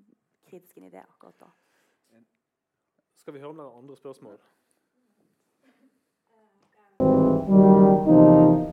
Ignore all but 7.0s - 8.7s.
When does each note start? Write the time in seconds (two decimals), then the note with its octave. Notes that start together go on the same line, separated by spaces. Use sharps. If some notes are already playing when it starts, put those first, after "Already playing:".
Already playing: G#1 G2 E3 G#3 C4
7.49 F#1 F#2 D#3 G3
8.06 E2 C3 F3 A#3 D#4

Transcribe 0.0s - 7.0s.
kritisk inn i det akkurat da. Skal vi høre om det er andre spørsmål?